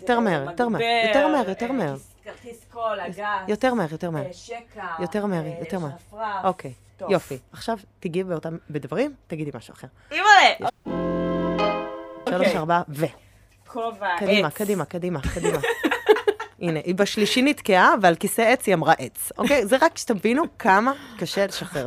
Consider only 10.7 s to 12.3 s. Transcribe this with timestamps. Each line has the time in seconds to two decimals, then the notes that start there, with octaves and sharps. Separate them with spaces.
10.86 F1 E4 C5
11.59 G#4 D#5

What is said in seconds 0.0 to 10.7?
יותר מהר, אה, יותר מהר, מגבר, יותר מהר, יותר אה, מהר. כרטיס קול, אגס. יותר מהר, יותר מהר. אה, שקע. יותר מהר, אה, יותר מהר. שרפרף. אוקיי. יופי. עכשיו תגיעי באותם, בדברים, תגידי משהו אחר. אימא'לה, יש